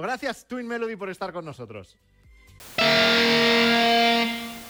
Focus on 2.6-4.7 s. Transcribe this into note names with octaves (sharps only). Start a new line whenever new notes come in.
A#3 E5